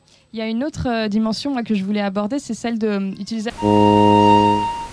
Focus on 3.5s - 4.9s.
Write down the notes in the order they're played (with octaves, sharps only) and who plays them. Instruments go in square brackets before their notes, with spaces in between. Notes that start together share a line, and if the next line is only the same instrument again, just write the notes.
[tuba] G#2 [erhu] A#5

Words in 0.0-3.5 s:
Il y a une autre euh, dimension moi, que je voulais aborder, c'est celle d'utiliser